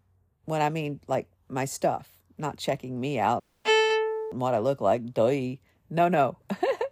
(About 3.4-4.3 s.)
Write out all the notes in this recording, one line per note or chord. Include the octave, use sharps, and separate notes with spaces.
A4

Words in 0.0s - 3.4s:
When I mean like my stuff, not checking me out